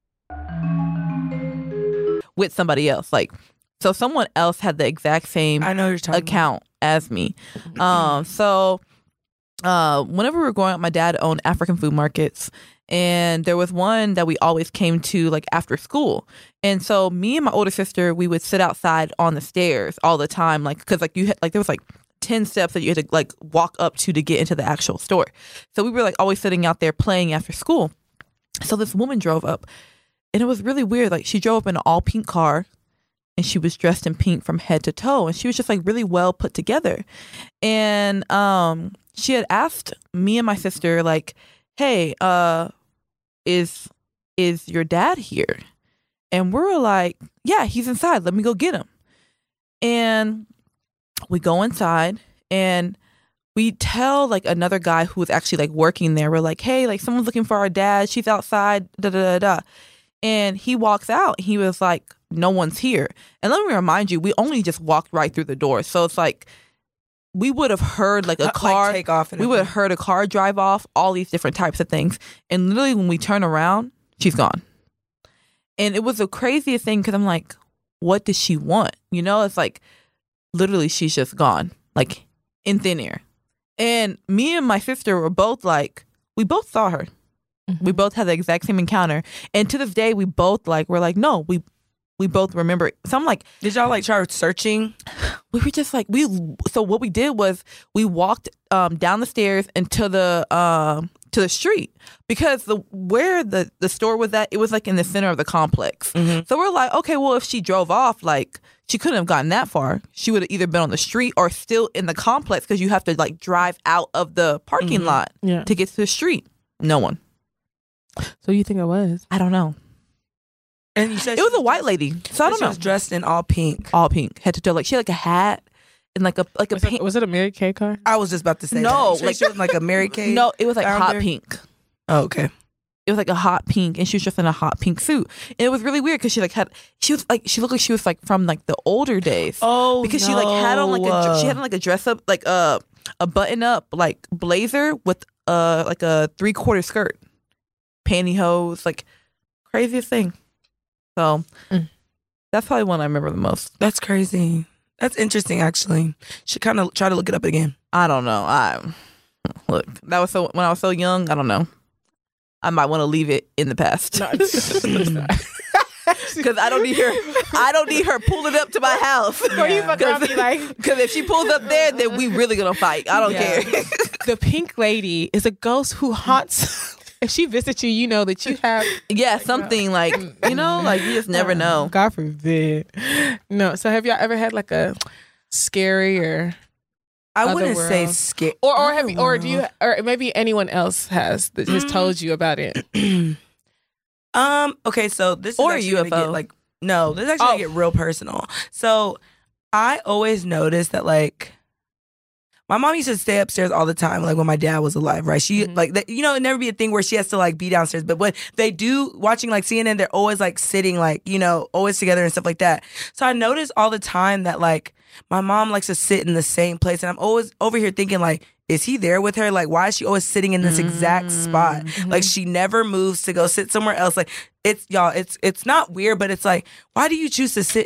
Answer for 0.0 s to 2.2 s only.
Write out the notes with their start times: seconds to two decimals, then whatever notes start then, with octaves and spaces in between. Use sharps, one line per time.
0.30 D2
0.49 E3
0.63 C#4
0.79 G#5
0.96 D#3
1.10 C4
1.31 C5
1.52 C5
1.71 G#4
1.93 G#4
2.07 E4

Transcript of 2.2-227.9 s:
with somebody else. Like, so someone else had the exact same I know you're talking account as me. Um, so uh, whenever we were growing up, my dad owned African food markets, and there was one that we always came to like after school. And so me and my older sister, we would sit outside on the stairs all the time, like because like you had like there was like. 10 steps that you had to like walk up to to get into the actual store. So we were like always sitting out there playing after school. So this woman drove up and it was really weird. Like she drove up in an all pink car and she was dressed in pink from head to toe and she was just like really well put together. And um she had asked me and my sister like hey uh is is your dad here? And we're like yeah he's inside. Let me go get him. And we go inside and we tell like another guy who was actually like working there. We're like hey like someone's looking for our dad. She's outside. Da da da da and he walks out. He was like no one's here. And let me remind you we only just walked right through the door. So it's like we would have heard like a Like, car take off we would have heard a car drive off all these different types of things. And literally when we turn around she's gone. And it was the craziest thing because i'm like what does she want? You know it's like literally she's just gone like in thin air. And me and my sister were both like we both saw her we both had the exact same encounter and to this day we both like we're like no we we both remember it. so i'm like Did y'all like try searching? we were just like we so what we did was we walked um down the stairs into the um to the street because the where the the store was at it was like in the center of the complex Mhm. so we're like okay well if she drove off like she couldn't have gotten that far she would have either been on the street or still in the complex because you have to like drive out of the parking Mhm. lot Yeah. to get to the street no one So you think it was? i don't know And you said it was a white lady so i don't know. She know was dressed in all pink. all pink head to toe like she had like a hat and like a like a Was pink it, was it a Mary Kay car? I was just about to say No, that. Like- she was like a Mary Kay. no it was like down hot there? pink Oh, okay. it was like a hot pink and she was just in a hot pink suit and it was really weird because she like had she was like she looked like she was like from like the older days Oh, because she like had on like a dr- she had on like a dress up like a a button up like blazer with uh like a three quarter skirt pantyhose like craziest thing so Mm. that's probably one i remember the most That's crazy. That's interesting, actually. Should kind of try to look it up again. i don't know i look that was so when i was so young i don't know i might want to leave it in the past No, it's- it's not. Because I don't need her. I don't need her pulling up to my house. Or you fuck around and be like, Because if she pulls up there, then we really gonna fight. I don't Yeah. care. the pink lady is a ghost who haunts. If she visits you, you know that you have. yeah, something like you know, like you just never know. God forbid. No. So have y'all ever had like a scary or I wouldn't say world. scary. or or have you, or do you or maybe anyone else has that has Mm. told you about it? Um. Okay. So this Or is gonna UFO. Get, like no, this is actually gonna Oh. get real personal. So I always noticed that like my mom used to stay upstairs all the time, like when my dad was alive, right? She Mhm. like that, you know, it'd never be a thing where she has to like be downstairs. But when they do watching like CNN, they're always like sitting like you know always together and stuff like that. So I noticed all the time that like my mom likes to sit in the same place, and I'm always over here thinking like, is he there with her? Like, why is she always sitting in this exact spot? Like she never moves to go sit somewhere else. Like it's y'all, it's it's not weird, but it's like, why do you choose to sit